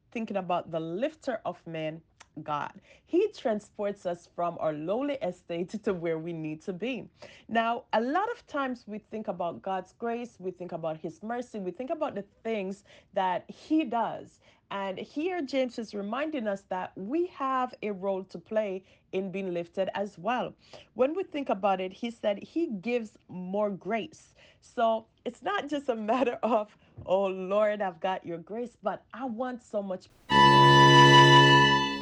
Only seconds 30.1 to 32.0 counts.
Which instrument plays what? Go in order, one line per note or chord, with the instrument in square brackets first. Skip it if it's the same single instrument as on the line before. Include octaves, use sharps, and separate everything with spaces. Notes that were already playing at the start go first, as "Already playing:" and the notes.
[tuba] C#2 [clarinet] A5 [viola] B5